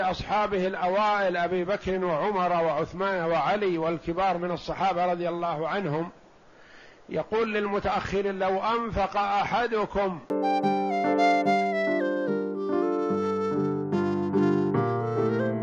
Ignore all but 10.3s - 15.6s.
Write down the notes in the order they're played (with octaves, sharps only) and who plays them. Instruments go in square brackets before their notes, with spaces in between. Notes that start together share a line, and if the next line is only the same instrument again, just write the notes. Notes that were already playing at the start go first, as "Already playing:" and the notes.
Already playing: [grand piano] G3 D4 A4 C5
[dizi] G5
[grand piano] G3 [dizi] G5
[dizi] F5
[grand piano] D4 A4 C5
[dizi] F5
[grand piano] G3 [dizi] F5
[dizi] E5
[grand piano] D4 F4
[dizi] C5
[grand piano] G3 [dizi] A#4
[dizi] G4
[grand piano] D4 F4
[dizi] A4
[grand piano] G2
D3 G3
[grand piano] G2 [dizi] F4
[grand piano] D3 G3 [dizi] F4 G4
[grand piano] A#2 [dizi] G4
[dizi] A4
[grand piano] A3 E4 G4
[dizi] A#4
C5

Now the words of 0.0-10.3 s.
أصحابه الأوائل أبي بكر وعمر وعثمان وعلي والكبار من الصحابة رضي الله عنهم. يقول للمتأخرين لو أنفق أحدكم